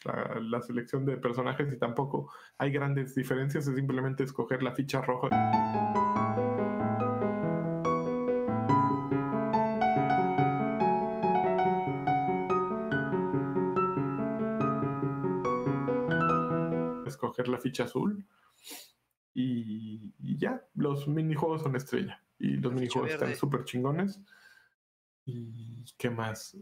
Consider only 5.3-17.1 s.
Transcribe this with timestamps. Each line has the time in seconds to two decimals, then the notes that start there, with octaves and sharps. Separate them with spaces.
5.31 A2 F#5
5.53 A2 A5
5.74 G#3 G#5
5.95 G#3 B5
6.15 A2 C#6
6.37 B3
6.58 G#3
6.80 A2
7.00 B3 D#6
7.21 G#3
7.43 E3
7.64 E3
7.85 B3 C#6
8.06 B3
8.28 B3
8.48 A2
8.69 C#3 B5
8.90 C#3
9.11 C#3
9.32 A3
9.53 A3 A5
9.75 A3
9.81 F#5
9.96 C#3
10.10 F#5
10.18 F#3
10.38 C#3 F#5
10.59 A3
10.80 F#3 G#5
11.01 A3
11.23 F#3 G#5
11.35 F#5
11.44 F#3 E5
11.58 F#5
11.65 F#3
11.87 C#3
12.07 C#3 F#5
12.28 F#3
12.49 F#3 D#6
12.70 A3
12.92 C#3 F#6
13.12 F#3
13.33 C#3
13.55 F#3
13.76 F#3 E6
13.97 C#3
14.18 A3
14.39 A3
14.60 C#3 D#6
14.82 C#3
15.02 C#3
15.24 F#3
15.45 B3 C#6
15.66 C#3
15.88 B3
16.08 E3 F#6
16.21 E6
16.29 B3 D#6
16.50 E3
16.72 B3